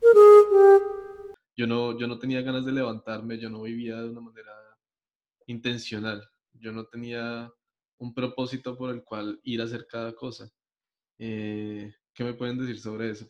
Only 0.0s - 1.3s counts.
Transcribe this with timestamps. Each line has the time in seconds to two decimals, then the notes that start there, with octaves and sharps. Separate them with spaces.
0.03 A#4
0.14 G#4
0.51 G4